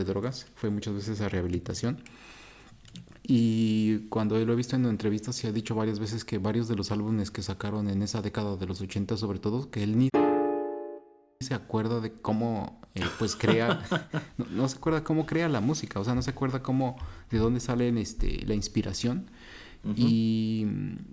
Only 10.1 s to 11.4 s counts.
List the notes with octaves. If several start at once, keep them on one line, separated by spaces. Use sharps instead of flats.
D4 F4 G#4 A4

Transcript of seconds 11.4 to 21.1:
se acuerda de cómo, eh, pues crea, no, se acuerda cómo crea la música, o sea, no se acuerda cómo, de dónde sale este, la inspiración. Y,